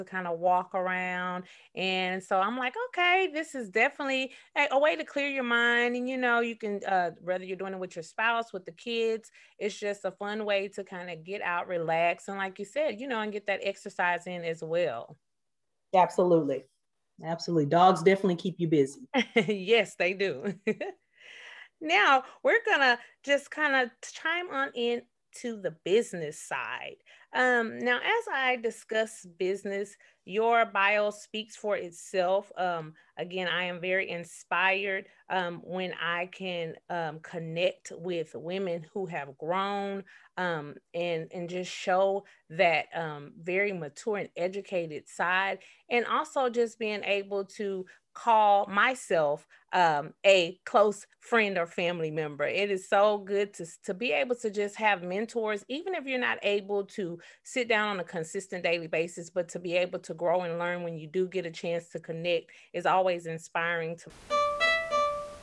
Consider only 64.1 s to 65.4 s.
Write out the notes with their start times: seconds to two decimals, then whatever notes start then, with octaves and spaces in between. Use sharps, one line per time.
64.30 D5
64.60 E5
64.91 D5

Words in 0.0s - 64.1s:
kind of walk around. And so I'm like, okay, this is definitely a, a way to clear your mind. And, you know, you can, uh, whether you're doing it with your spouse, with the kids, it's just a fun way to kind of get out, relax. And like you said, you know, and get that exercise in as well. Absolutely. Absolutely. Dogs definitely keep you busy. yes, they do. now we're going to just kind of chime on in to the business side. Um, now, as I discuss business, your bio speaks for itself. Um, again, I am very inspired um, when I can um, connect with women who have grown um, and and just show that um, very mature and educated side, and also just being able to call myself um, a close friend or family member. It is so good to, to be able to just have mentors, even if you're not able to sit down on a consistent daily basis, but to be able to grow and learn when you do get a chance to connect is always inspiring to